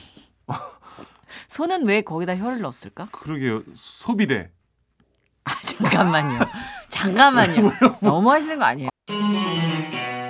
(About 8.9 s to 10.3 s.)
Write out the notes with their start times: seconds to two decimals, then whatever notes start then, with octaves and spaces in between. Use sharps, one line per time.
9.09 G#3
9.21 G#3
9.33 F#3
9.45 E3
9.57 E3
9.69 D#3
9.93 B2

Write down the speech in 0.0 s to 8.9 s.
소는 왜 거기다 혀를 넣었을까? 그러게요. 소비대. 아, 잠깐만요. 잠깐만요. 너무 하시는 거 아니에요?